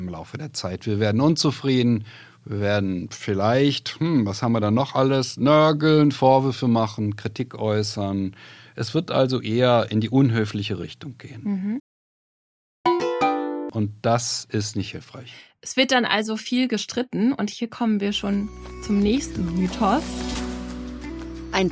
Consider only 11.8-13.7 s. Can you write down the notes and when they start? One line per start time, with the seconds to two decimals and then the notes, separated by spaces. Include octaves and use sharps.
12.86 F4 F#5 B5
13.00 A4 B4
13.21 D4 G5 D#6